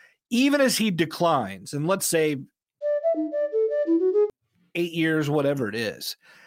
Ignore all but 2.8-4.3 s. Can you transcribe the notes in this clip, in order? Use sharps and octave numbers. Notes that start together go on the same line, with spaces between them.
D5
E5
D#4
D5
A4
D5
E4
F#4
G#4